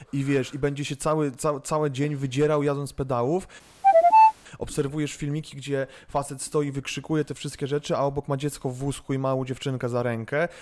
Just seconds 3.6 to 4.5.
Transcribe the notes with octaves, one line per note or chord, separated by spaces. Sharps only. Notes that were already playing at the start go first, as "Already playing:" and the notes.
G5
E5
F5
A5